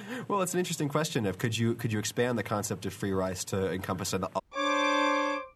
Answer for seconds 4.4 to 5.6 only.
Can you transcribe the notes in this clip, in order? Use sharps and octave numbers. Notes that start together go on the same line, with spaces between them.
D4 C5 C#5 D6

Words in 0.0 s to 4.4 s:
Well, it's an interesting question. Of could you could you expand the concept of free rice to encompass a, a